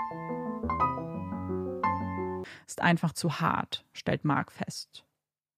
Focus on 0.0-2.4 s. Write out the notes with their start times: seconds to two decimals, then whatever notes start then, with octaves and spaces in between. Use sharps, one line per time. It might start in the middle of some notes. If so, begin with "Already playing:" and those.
Already playing: A5 C6
0.11 E3
0.29 B3
0.46 A3
0.63 E2
0.70 C6
0.80 C3 B5 D#6
0.97 E3
1.14 F#2
1.32 F#2
1.49 F#3
1.66 C4
1.83 F#2 A5 C6
2.01 F#2
2.18 F#3